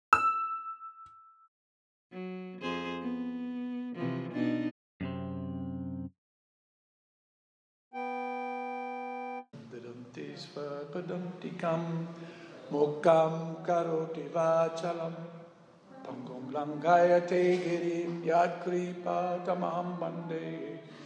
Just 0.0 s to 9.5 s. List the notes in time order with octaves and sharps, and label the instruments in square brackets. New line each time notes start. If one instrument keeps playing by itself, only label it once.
[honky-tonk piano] E6
[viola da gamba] F#3
F2 G#4 C5
B3
C3 E3 F3
B2 D4 D#4
[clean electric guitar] F#2 C3 C4
[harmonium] B3 G5